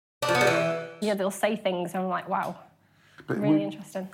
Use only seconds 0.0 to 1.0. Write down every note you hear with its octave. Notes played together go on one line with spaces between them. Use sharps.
D4
F3
B3
G3
E3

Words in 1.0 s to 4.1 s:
Yeah, they'll say things and I'm like, wow, But really interesting.